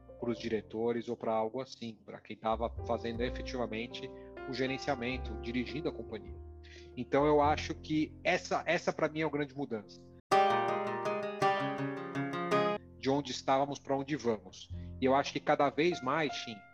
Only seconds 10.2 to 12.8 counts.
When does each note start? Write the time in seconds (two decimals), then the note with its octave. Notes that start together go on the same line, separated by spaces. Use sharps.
10.31 G3 G#3 G4
10.50 A#2
10.68 G#3
10.87 A#2
11.05 G#3
11.23 G#3
11.41 G3 G#3 G4
11.60 C#3
11.78 C#3
11.97 F3
12.15 C#3
12.33 F3
12.51 C#3 G#3 G#4